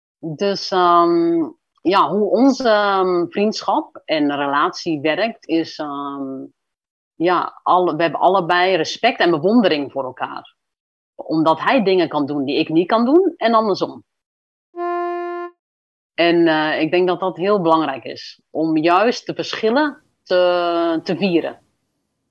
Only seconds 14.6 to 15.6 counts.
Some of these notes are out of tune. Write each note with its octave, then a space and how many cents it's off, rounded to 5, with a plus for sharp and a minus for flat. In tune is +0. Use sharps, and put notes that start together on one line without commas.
F4 +0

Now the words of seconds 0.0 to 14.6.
Dus um, ja, hoe onze um, vriendschap en relatie werkt, is um, ja, alle, we hebben allebei respect en bewondering voor elkaar. Omdat hij dingen kan doen die ik niet kan doen en andersom.